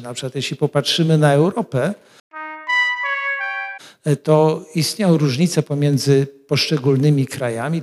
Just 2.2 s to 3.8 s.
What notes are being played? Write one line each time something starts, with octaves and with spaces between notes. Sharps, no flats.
D#4
B5
C#5
G5